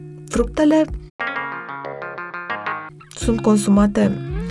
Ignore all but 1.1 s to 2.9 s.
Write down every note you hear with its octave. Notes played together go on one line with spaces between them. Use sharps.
F2 A#3
C#4
C#3 A#3
F3
C#3
C#2
F3
F3
F3
G#2 A#3
D#3 G#3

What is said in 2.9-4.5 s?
sunt consumate